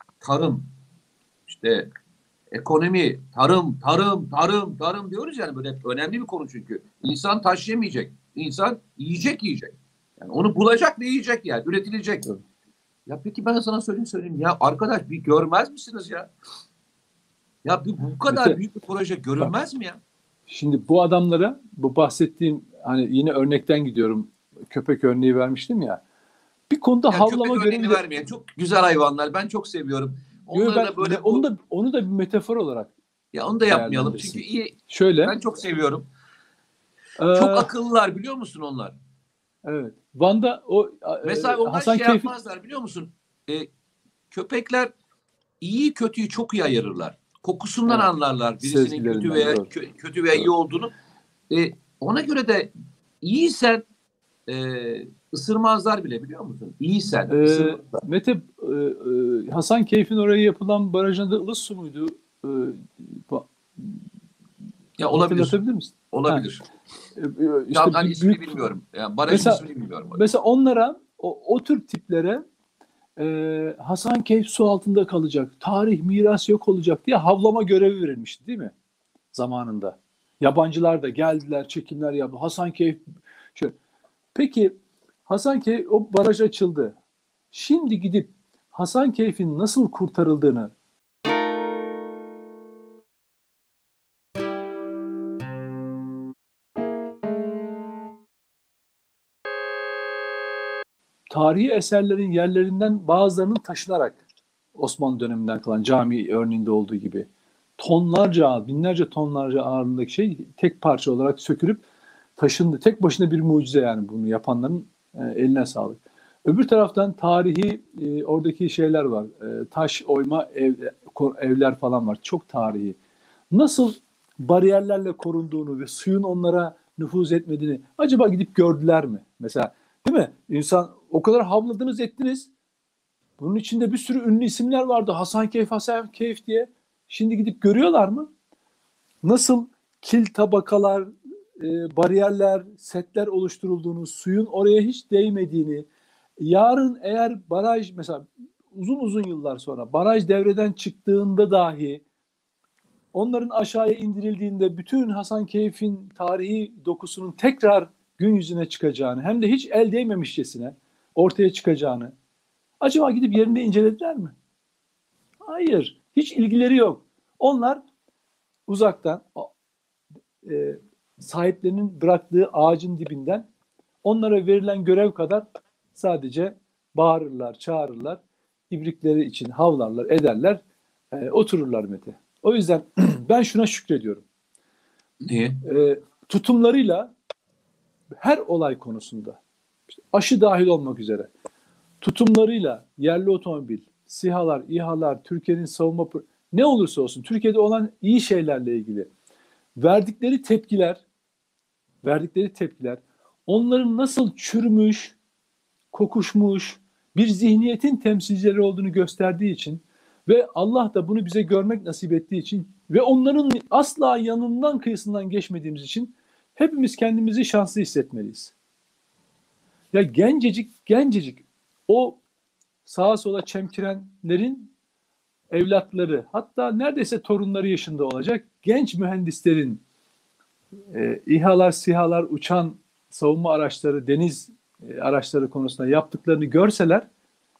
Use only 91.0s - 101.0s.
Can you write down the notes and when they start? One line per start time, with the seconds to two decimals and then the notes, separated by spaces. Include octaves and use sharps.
91.25 A3 D#4 F4 A#4
94.35 G3 E4 G4
95.40 C3
96.76 A#3 E4 G#4
97.23 G#3 A3
99.45 G#4 C5 C#5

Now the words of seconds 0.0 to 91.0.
tarım işte ekonomi, tarım, tarım, tarım, tarım diyoruz yani böyle önemli bir konu çünkü. İnsan taşıyamayacak. İnsan yiyecek yiyecek. Yani onu bulacak ve yiyecek yani. Üretilecek. Evet. Ya peki ben sana söyleyeyim söyleyeyim. Ya arkadaş bir görmez misiniz ya? Ya bir, bu kadar Mete, büyük bir proje görülmez mi ya? Şimdi bu adamlara bu bahsettiğim hani yine örnekten gidiyorum. köpek örneği vermiştim ya. Bir konuda Yani havlama görevi vermeyen çok güzel hayvanlar. Ben çok seviyorum. Onları ben- da böyle onu da onu da bir metafor olarak ya onu da yapmayalım. Çünkü iyi. şöyle Ben çok seviyorum. e, Çok akıllılar biliyor musun onlar? evet. Van'da o e, Mesela onlar Hasan şey Keyfi yapmazlar biliyor musun? E, köpekler iyi kötüyü çok iyi ayırırlar. Kokusundan Evet. anlarlar birisinin kötü veya kö- kötü veya iyi olduğunu. E, ona göre de iyiysen e, ısırmazlar bile biliyor musun? İyiysen Ee, ısırmazlar. Mete e, e, Hasan Keyf'in oraya yapılan barajın adı Ilısu muydu? E, ba- Ya olabilir. misin? Olabilir. E, e, Ya işte hani büyük- ismini bilmiyorum. Yani barajın Mesela- ismini bilmiyorum. Mesela onlara o, o tür tiplere e, Hasan Keyf su altında kalacak, tarih, miras yok olacak diye havlama görevi verilmişti değil mi? Zamanında. Yabancılar da geldiler, çekimler yaptı. Hasan Keyf şöyle. Peki Hasan Keyf o baraj açıldı. Şimdi gidip Hasan Keyf'in nasıl kurtarıldığını